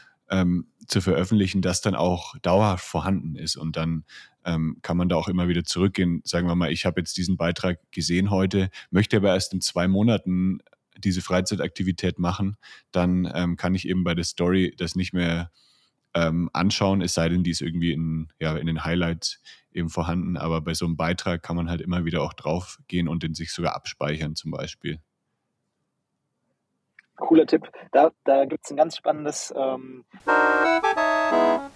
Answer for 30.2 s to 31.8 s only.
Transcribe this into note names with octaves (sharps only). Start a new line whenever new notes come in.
D4 D#4 F#4 A#4 C5
E4 F#5 E6
G4 A4 G#5 D6
D#4 C#5 E5 A5 D#6
G#3 B3 D#4 E4 G#4 E5
C#4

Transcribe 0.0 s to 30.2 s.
ähm, zu veröffentlichen, das dann auch dauerhaft vorhanden ist. Und dann ähm, kann man da auch immer wieder zurückgehen. Sagen wir mal, ich habe jetzt diesen Beitrag gesehen heute, möchte aber erst in zwei Monaten diese Freizeitaktivität machen, dann ähm, kann ich eben bei der Story das nicht mehr ähm, anschauen, es sei denn, die ist irgendwie in, ja, in den Highlights eben vorhanden. Aber bei so einem Beitrag kann man halt immer wieder auch draufgehen und den sich sogar abspeichern zum Beispiel. Cooler Tipp. Da, da gibt es ein ganz spannendes ähm,